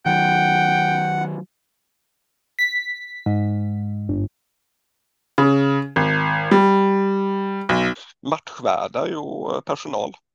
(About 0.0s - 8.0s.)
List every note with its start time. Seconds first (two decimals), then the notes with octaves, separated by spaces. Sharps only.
0.06 D#3 F#3 F#5 G5
2.59 B6
3.26 G#2
4.09 G1
5.38 C#3
5.96 G#1
6.51 G3
7.69 B1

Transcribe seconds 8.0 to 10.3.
matchvärdar och personal.